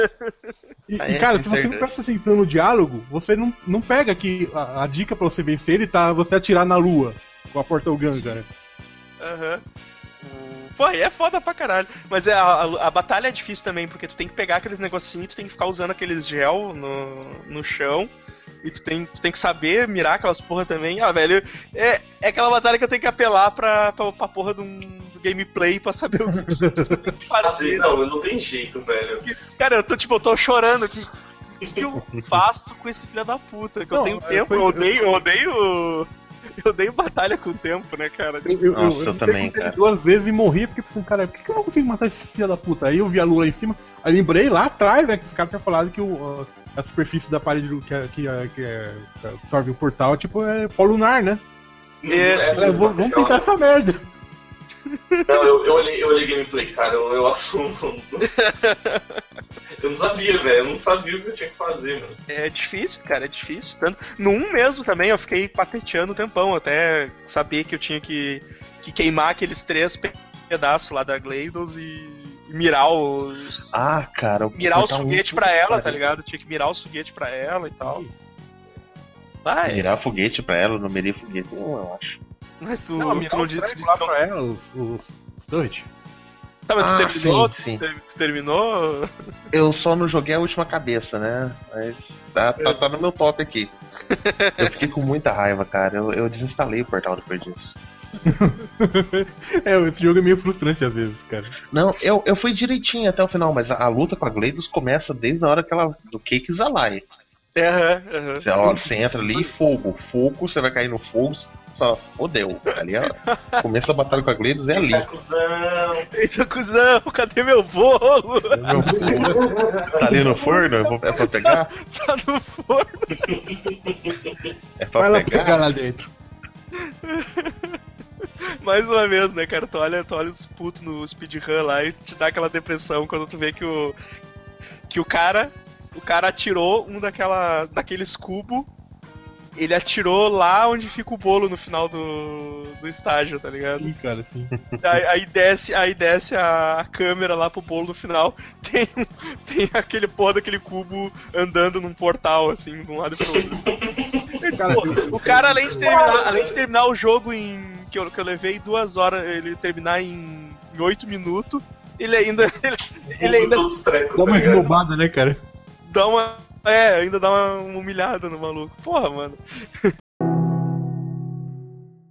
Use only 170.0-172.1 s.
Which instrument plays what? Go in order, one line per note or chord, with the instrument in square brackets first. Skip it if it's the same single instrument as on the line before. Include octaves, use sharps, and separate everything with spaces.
[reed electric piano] C3 E3 F#4